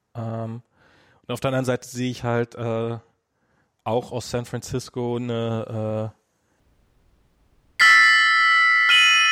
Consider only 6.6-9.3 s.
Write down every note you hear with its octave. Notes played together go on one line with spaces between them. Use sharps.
E6 F6 A6 B6 C7
F6 D#7 F#7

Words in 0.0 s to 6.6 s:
Ähm, und auf der anderen Seite sehe ich halt äh, auch aus San Francisco eine, äh,